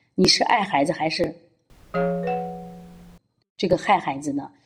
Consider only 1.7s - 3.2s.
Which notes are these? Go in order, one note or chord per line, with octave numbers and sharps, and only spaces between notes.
F3 G#4 C#5 F5
B4 F#5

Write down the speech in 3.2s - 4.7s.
这个害孩子呢？